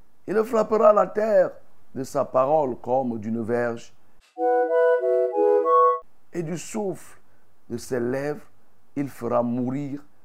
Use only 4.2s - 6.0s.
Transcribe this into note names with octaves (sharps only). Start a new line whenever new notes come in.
E4 B4 F#5
B4 E5 B5
F#4 B4 E5
E4 G#4 B4 G#5
B4 E5 C#6